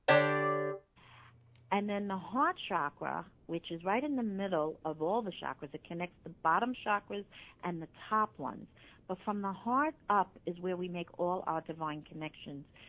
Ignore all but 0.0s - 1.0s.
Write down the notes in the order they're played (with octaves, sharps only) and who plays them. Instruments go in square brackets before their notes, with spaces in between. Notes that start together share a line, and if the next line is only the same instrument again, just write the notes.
[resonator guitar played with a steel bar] D3 G4 C#5 D5 G5 A5